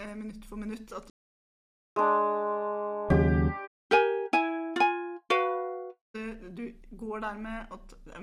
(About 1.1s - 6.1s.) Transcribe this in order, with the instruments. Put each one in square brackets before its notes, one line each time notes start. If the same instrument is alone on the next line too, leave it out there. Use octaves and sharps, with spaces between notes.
[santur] G#3 D4
[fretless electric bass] D#2 C#3 F#3 [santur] G4
[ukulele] G4 A#4 G#5
E4 G#5
F4 G#5
F#4 B4 F5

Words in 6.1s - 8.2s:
du, du går der med, at-